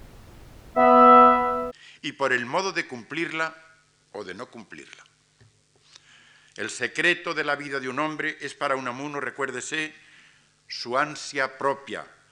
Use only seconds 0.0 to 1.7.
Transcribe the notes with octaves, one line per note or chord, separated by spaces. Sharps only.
B3 E5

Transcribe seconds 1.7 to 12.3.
y por el modo de cumplirla o de no cumplirla. El secreto de la vida de un hombre es para un amuno, recuérdese, su ansia propia,